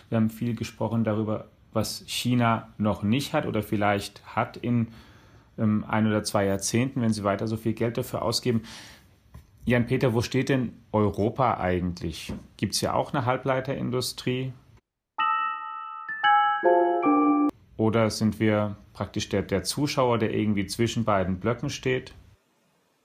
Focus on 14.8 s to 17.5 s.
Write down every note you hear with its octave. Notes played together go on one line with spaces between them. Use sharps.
A5 D#6 E6 A#6 E7 F#7
A6
G#5 E6 G6 G#6 C#7 F#7
F4 F#4 G#4 C5 F5 A5
D4 A#4 G5 D6 D7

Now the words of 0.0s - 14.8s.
Wir haben viel gesprochen darüber, was China noch nicht hat oder vielleicht hat in ähm, ein oder zwei Jahrzehnten, wenn sie weiter so viel Geld dafür ausgeben. Jan-Peter, wo steht denn Europa eigentlich? Gibt es ja auch eine Halbleiterindustrie?